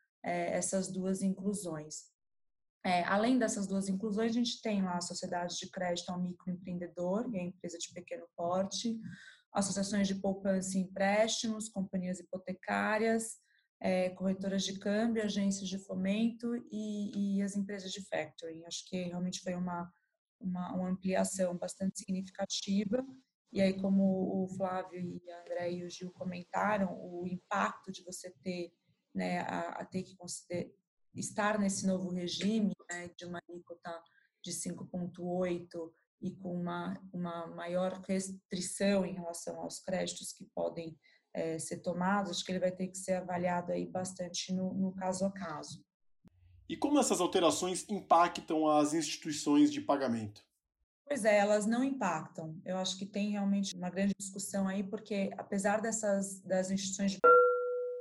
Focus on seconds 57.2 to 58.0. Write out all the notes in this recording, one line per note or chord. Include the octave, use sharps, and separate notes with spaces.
B4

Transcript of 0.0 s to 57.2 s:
é, essas duas inclusões. É, além dessas duas inclusões, a gente tem lá a sociedade de crédito ao microempreendedor, que é a empresa de pequeno porte, associações de poupança e empréstimos, companhias hipotecárias, é, corretoras de câmbio, agências de fomento e, e, as empresas de factoring. Acho que realmente foi uma, uma, uma, ampliação bastante significativa. E aí, como o Flávio e a André e o Gil comentaram, o impacto de você ter, né, a, a ter que estar nesse novo regime né, de uma alíquota de 5,8 e com uma, uma maior restrição em relação aos créditos que podem é, ser tomados, acho que ele vai ter que ser avaliado aí bastante no, no caso a caso. E como essas alterações impactam as instituições de pagamento? Pois é, elas não impactam. Eu acho que tem realmente uma grande discussão aí, porque apesar dessas das instituições de